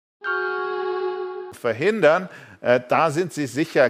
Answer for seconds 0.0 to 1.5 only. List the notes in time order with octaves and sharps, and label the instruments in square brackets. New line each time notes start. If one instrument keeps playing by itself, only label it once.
[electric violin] F#4 G#4 [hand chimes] C#6 F6 G6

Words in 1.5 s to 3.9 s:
verhindern. Äh, da sind sie sicher